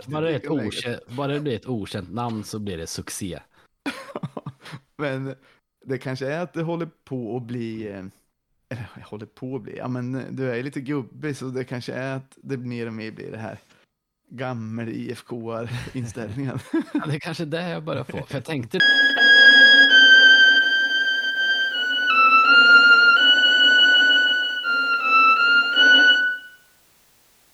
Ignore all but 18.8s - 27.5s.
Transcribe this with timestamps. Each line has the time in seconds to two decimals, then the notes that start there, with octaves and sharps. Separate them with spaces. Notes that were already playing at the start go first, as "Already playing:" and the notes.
Already playing: G#6
19.19 G#6
19.92 G6
20.64 G6
21.37 G6
21.74 F#6
22.10 E6
22.47 F6
23.19 F#6
24.66 F6
25.03 E6
25.39 F6
25.76 F#6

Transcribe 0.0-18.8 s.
bara, är ett okänt, bara det blir ett okänt namn så blir det succé. men det kanske är att det håller på att bli, eh, eller jag håller på att bli, ja men du är lite gubbig så det kanske är att det mer och mer blir det här gammel IFK-inställningen. ja, det är kanske det jag börjar få. För jag tänkte